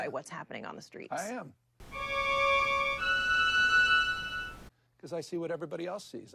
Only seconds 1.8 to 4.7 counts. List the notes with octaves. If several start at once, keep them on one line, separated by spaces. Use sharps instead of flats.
C#5 C#6 D6
E6 F#6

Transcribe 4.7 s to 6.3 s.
because I see what everybody else sees.